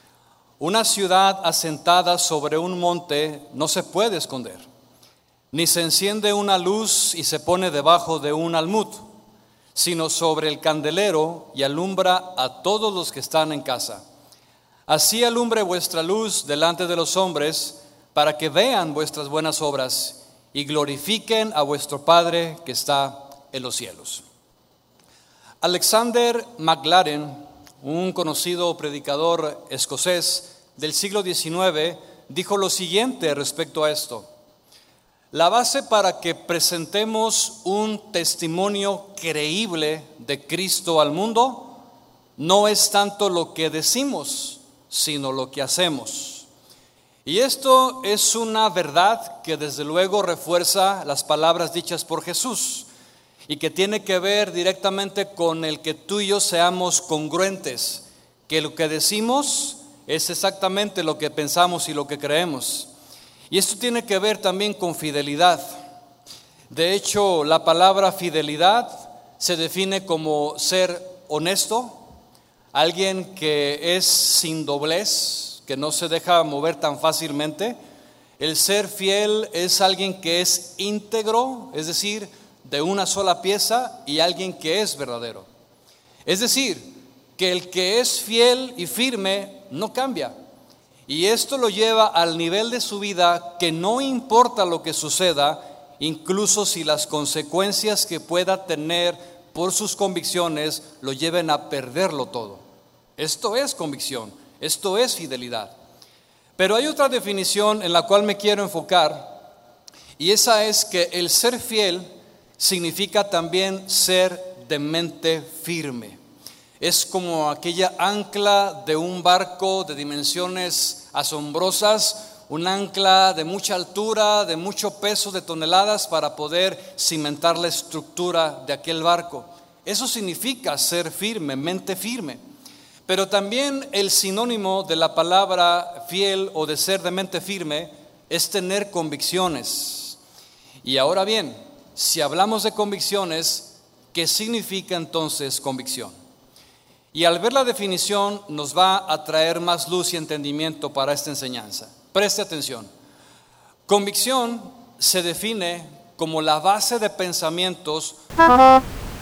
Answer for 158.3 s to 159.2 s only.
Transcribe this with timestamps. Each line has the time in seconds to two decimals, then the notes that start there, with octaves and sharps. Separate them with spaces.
158.38 E4
158.48 B3
158.57 C4